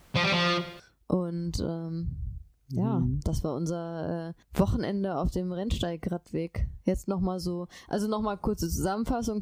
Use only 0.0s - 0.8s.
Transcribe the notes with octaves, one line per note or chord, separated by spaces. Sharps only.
F3
G3
F3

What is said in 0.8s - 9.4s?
und ähm, ja, Mhm. das war unser äh, Wochenende auf dem Rennsteigradweg. Jetzt nochmal so, also nochmal kurze Zusammenfassung.